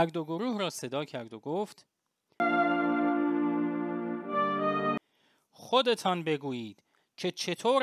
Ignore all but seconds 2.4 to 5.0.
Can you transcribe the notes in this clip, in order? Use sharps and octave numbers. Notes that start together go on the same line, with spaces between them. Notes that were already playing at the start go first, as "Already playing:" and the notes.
Already playing: F3 A#3 D4 F5
D3 G3 A#3 D4 D5
D#5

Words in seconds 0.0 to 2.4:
دو گروه را صدا کرد و گفت